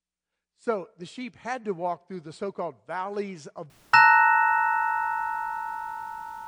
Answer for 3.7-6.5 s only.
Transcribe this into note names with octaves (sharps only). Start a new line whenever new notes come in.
A5 A#5 E6 F#6 A#6 E7